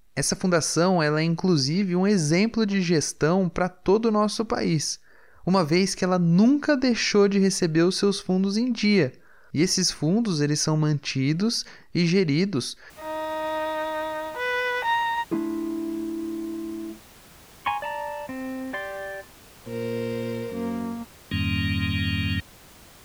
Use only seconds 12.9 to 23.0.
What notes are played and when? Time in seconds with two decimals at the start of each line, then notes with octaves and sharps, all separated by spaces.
13.02 D#4
14.37 B4
14.84 A#5
15.31 A3 D4 E4 F4 G#4
17.66 G#5 A#5 C6 C#6
17.82 D5 A5 A#5
18.29 C4
18.73 G4 D5 C6
19.67 A#2 A#4 C5
20.50 F#2 A#3
21.31 F2 G#2 D#3 G3 A#3 C#4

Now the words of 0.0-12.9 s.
Essa fundação ela é inclusive um exemplo de gestão para todo o nosso país uma vez que ela nunca deixou de receber os seus fundos em dia. E esses fundos eles são mantidos e geridos